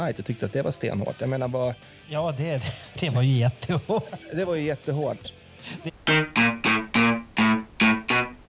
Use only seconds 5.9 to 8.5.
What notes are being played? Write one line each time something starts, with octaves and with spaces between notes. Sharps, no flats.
D#3
A#2
A2
A#2
A2
A2
B2